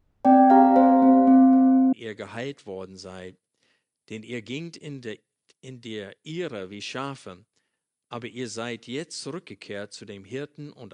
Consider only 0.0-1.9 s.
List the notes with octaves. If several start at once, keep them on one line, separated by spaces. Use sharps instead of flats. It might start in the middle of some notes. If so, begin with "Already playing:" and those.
C4 D5 G5
G4 F5 A#5
C4 C5 F5
C4
C4
C4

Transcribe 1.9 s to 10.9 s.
ihr geheilt worden seid. Denn ihr gingt in der, in der Irre wie Schafe, aber ihr seid jetzt zurückgekehrt zu dem Hirten und